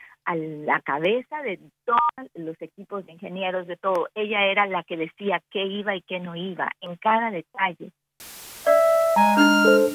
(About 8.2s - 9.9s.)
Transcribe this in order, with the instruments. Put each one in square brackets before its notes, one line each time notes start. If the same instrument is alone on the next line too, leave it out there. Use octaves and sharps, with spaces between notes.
[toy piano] D5 [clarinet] E5
[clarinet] G#3 [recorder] G#5 [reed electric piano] A#5
[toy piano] D4 D#4 [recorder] F6
[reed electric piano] A4 C5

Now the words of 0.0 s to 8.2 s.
a la cabeza de todos los equipos de ingenieros, de todo. Ella era la que decía qué iba y qué no iba en cada detalle